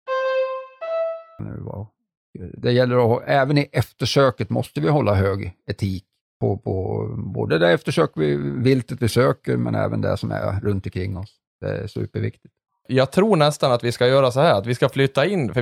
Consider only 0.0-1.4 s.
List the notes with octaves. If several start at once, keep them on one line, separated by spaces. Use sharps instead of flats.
C5
E5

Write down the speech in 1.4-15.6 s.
nu. Det gäller att, även i eftersöket måste vi hålla hög etik på, på både det eftersök vi, viltet vi söker, men även det som är runt omkring oss. Det är superviktigt. Jag tror nästan att vi ska göra så här, att vi ska flytta in, för